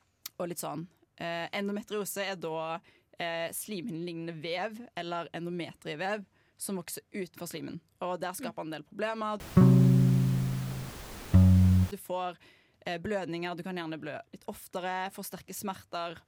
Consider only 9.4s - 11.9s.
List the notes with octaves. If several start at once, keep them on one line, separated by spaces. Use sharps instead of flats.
C3 F#3
F#2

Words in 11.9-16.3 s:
Du får eh, blødninger, du kan gjerne blø litt oftere, får sterke smerter.